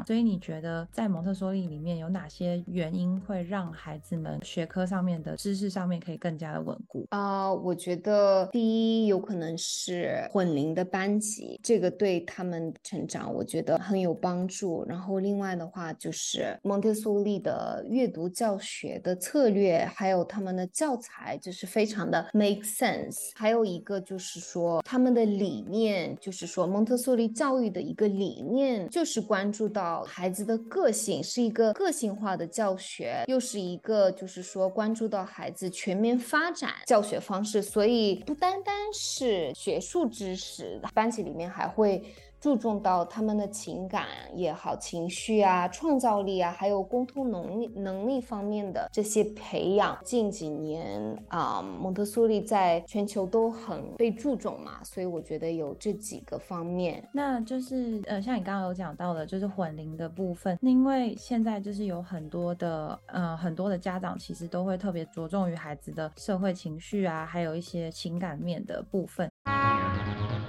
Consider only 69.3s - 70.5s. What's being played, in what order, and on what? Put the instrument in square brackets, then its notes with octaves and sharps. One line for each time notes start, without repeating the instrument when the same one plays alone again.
[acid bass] G#2 [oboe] C#4
[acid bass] A#2
G#2
F#2
G#2
G#2
G#2
A#2